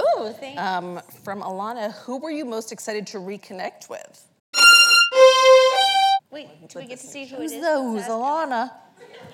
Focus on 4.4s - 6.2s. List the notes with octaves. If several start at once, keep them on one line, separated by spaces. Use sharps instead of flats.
F6
C5
G5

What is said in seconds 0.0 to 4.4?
Ooh, thank Um, from Alana, who were you most excited to reconnect with?